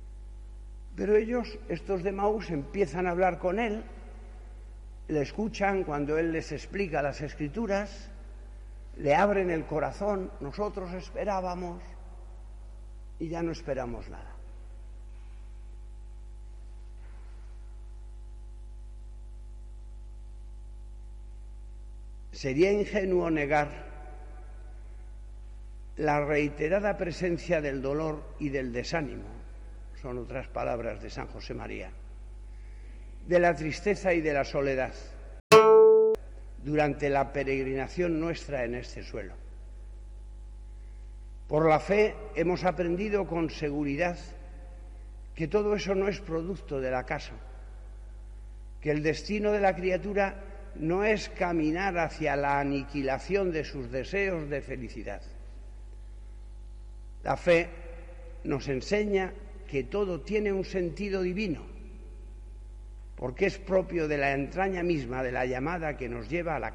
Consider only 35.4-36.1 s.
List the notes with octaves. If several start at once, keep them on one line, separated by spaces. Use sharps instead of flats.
A3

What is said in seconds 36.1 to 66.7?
durante la peregrinación nuestra en este suelo. Por la fe hemos aprendido con seguridad que todo eso no es producto del acaso, que el destino de la criatura no es caminar hacia la aniquilación de sus deseos de felicidad la fe nos enseña que todo tiene un sentido divino, porque es propio de la entraña misma de la llamada que nos lleva a la